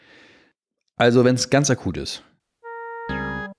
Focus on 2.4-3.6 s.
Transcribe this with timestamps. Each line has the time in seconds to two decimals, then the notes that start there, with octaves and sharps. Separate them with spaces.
2.64 A#4
3.09 C#2 G3 C4 G#4